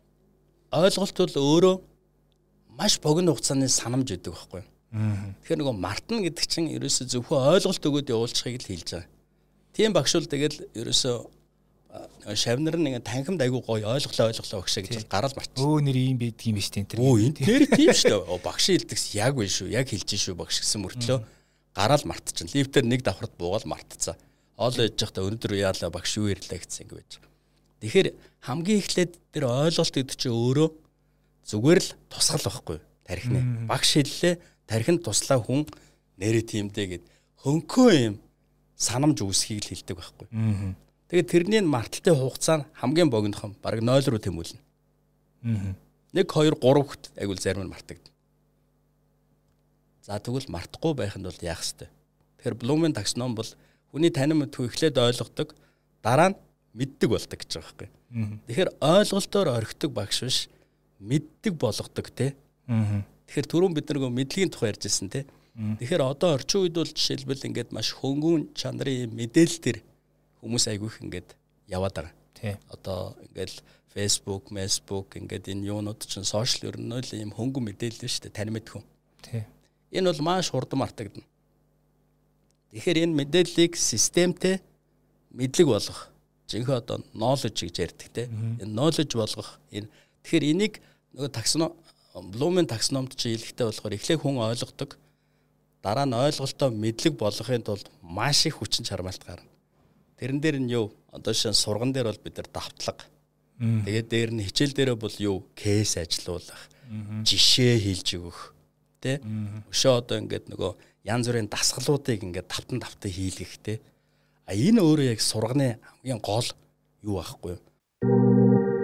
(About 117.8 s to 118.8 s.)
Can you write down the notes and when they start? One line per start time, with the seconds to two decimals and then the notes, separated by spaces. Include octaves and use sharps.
118.02 B2 G3 B3 G4 A#4